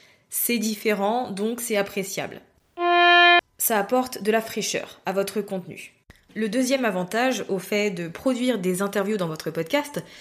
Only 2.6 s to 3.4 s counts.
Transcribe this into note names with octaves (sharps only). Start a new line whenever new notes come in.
F4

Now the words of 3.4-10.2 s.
Ça apporte de la fraîcheur à votre contenu. Le deuxième avantage au fait de produire des interviews dans votre podcast,